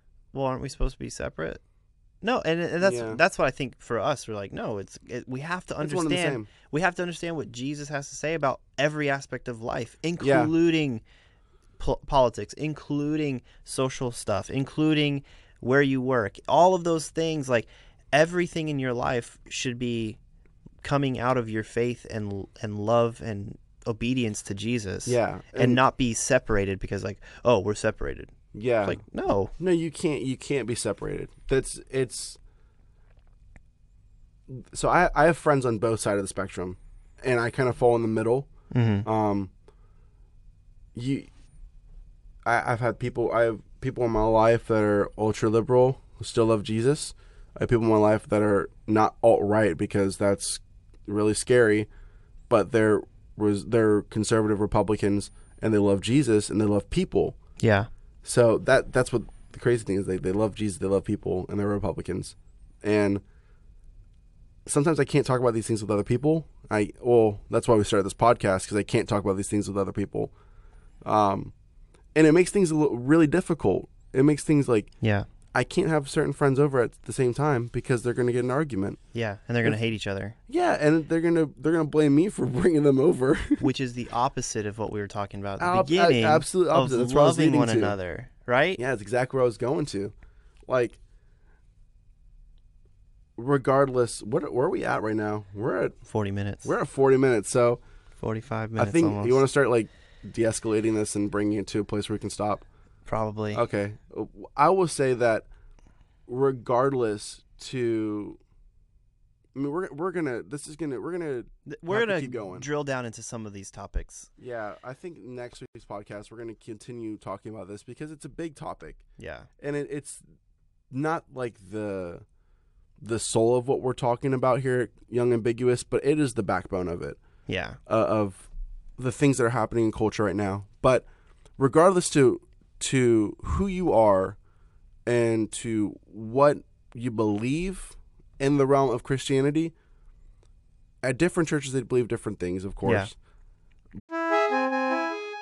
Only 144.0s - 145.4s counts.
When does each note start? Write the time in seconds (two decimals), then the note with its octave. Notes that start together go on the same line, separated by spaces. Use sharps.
144.11 E4
144.31 G#4 E5
144.51 C4 G#5
144.71 C4 G#5
144.90 E4
145.10 G#4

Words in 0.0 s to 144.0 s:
Well, aren't we supposed to be separate? No, and, and that's Yeah. that's what I think for us. We're like, no, it's it, we have to It's one and the understand. We have to understand what Jesus has to say about every aspect of life, including po- politics, including social stuff, including where you work. All of those things, like everything in your life, should be coming out of your faith and and love and obedience to Jesus. Yeah, and, and- not be separated because like, oh, we're separated. Yeah. It's like no, No, you can't. You can't be separated. That's it's. So I I have friends on both sides of the spectrum, and I kind of fall in the middle. Mhm. Um. You. I, I've had people. I have people in my life that are ultra liberal who still love Jesus. I have people in my life that are not alt right because that's really scary, but they're was they're conservative Republicans and they love Jesus and they love people. yeah, So that that's what the crazy thing is. They they love Jesus, they love people, and they're Republicans. And sometimes I can't talk about these things with other people. I well, that's why we started this podcast because I can't talk about these things with other people. Um, and it makes things really difficult. It makes things like yeah, I can't have certain friends over at the same time because they're going to get an argument. yeah, and they're gonna hate each other. Yeah, and they're gonna they're gonna blame me for bringing them over. which is the opposite of what we were talking about at the beginning. absolute opposite. Of That's where I was loving one to. another, right? Yeah, it's exactly where I was going to. Like, regardless, what where are we at right now? We're at Forty minutes. we're at forty minutes. So Forty-five minutes. I think almost. you want to start like de-escalating this and bringing it to a place where we can stop? Probably. Okay, I will say that regardless to. I mean, we're we're gonna. This is gonna. We're gonna. We're gonna keep going. drill down into some of these topics. Yeah, I think next week's podcast we're gonna continue talking about this because it's a big topic. Yeah. and it, it's not like the the soul of what we're talking about here at young ambiguous but it is the backbone of it Yeah. uh, of the things that are happening in culture right now but regardless to to who you are and to what you believe in the realm of christianity at different churches they believe different things of course Yeah.